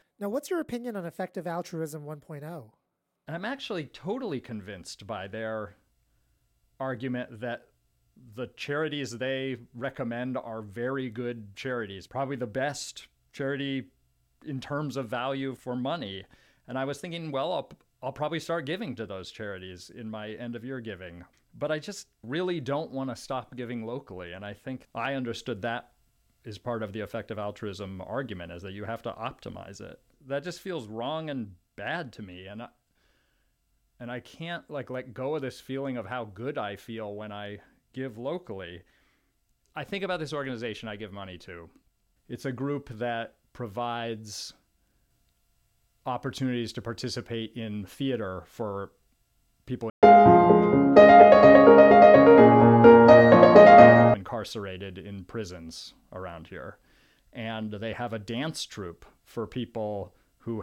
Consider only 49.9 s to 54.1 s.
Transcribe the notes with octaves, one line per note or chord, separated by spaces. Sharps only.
G#3 F5
F3
G#3
C#3
G#3 D#5
F5
G#3 D#5
C#5
C#3 D#5
C#5
G#3 A#4
D#5
G#3 F5
D#5
C#3 C#5
A#4
A#2 G#4
A#2
A#2 A#4
A#2 D#5
F3 C#5
C#5
G#3 D#5
F5
A#2 D#5